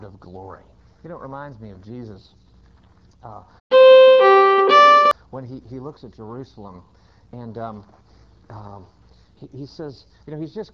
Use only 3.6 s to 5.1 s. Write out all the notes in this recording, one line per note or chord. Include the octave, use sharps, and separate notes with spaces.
C5
G4
D5